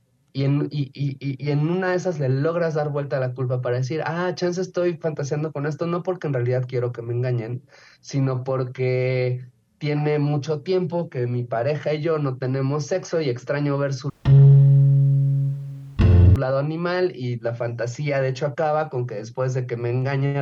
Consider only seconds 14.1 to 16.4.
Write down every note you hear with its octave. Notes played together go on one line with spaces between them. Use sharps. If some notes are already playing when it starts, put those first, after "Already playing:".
C#3
F2 A2